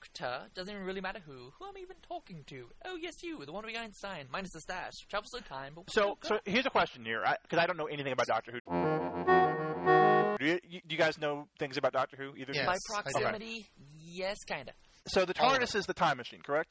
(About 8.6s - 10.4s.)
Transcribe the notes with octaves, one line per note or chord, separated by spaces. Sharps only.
F2
D#3
F2
F2
F2 F#4
D#3
D#3
F2
D#3 F#4
G#3